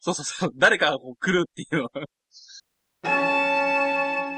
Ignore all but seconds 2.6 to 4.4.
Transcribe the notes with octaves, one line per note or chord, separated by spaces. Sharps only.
C#4 A5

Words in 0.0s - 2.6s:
そうそうそう、誰かがこう来るっていうのは、